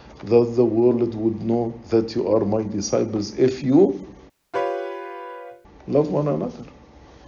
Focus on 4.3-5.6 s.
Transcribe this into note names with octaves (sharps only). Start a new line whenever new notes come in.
F4 G4 B4 C#5